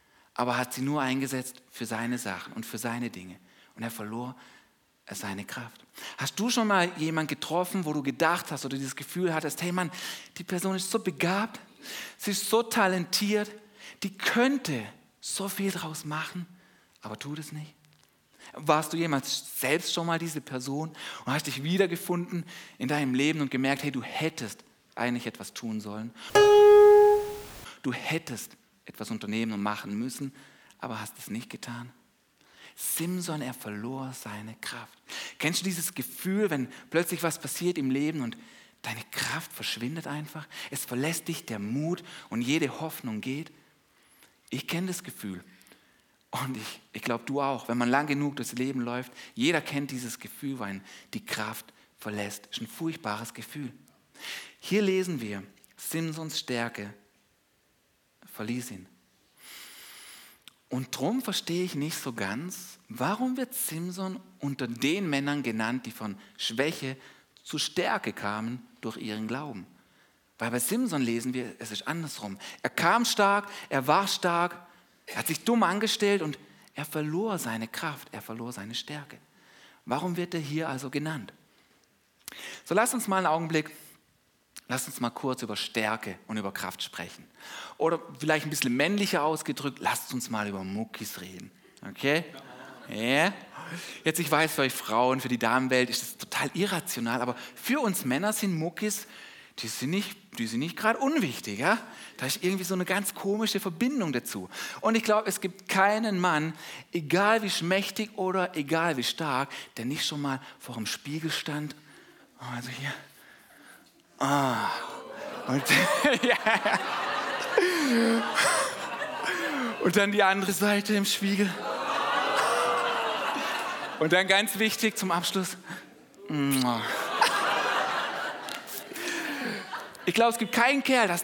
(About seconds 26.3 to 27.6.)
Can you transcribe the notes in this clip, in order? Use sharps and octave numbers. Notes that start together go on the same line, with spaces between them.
G#4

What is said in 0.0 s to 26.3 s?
aber hat sie nur eingesetzt für seine Sachen und für seine Dinge. Und er verlor seine Kraft. Hast du schon mal jemanden getroffen, wo du gedacht hast oder dieses Gefühl hattest, hey Mann, die Person ist so begabt, sie ist so talentiert, die könnte so viel draus machen, aber tut es nicht? Warst du jemals selbst schon mal diese Person und hast dich wiedergefunden in deinem Leben und gemerkt, hey, du hättest eigentlich etwas tun sollen,